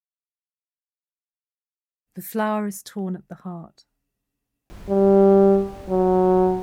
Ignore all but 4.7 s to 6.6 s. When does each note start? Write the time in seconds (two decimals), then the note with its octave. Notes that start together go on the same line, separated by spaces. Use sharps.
4.90 G3
5.89 F#3